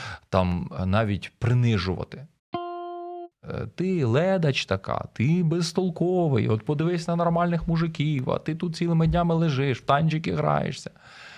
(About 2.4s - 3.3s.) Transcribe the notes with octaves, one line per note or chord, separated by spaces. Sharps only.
F4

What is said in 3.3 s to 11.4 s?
Е, Ти ледач така, ти безтолковий, от подивись на нормальних мужиків, а ти тут цілими днями лежиш, в танчики граєшся.